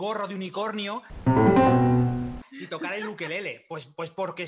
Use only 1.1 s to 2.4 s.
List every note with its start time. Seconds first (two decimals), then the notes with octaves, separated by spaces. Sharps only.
1.26 C3
1.36 A2
1.46 G3
1.56 C4
1.66 B2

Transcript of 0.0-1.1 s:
gorro de unicornio